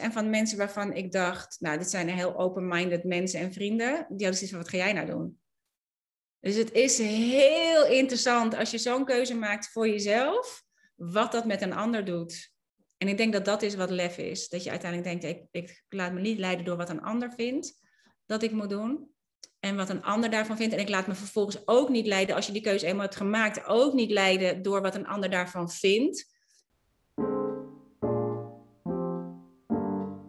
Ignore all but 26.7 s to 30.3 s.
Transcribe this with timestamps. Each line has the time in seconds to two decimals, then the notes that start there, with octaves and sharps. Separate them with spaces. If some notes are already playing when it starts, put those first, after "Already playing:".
27.18 D3 G#3 C4
28.02 A#2 G#3 D4 F4 G#4
28.86 F3 C4 G4
29.70 G2 D3 G3 A#3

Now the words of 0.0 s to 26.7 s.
En van mensen waarvan ik dacht, nou, dit zijn heel open-minded mensen en vrienden. Die hadden zoiets van, wat ga jij nou doen? Dus het is heel interessant als je zo'n keuze maakt voor jezelf, wat dat met een ander doet. En ik denk dat dat is wat lef is. Dat je uiteindelijk denkt, ik, ik laat me niet leiden door wat een ander vindt dat ik moet doen. En wat een ander daarvan vindt. En ik laat me vervolgens ook niet leiden, als je die keuze eenmaal hebt gemaakt, ook niet leiden door wat een ander daarvan vindt.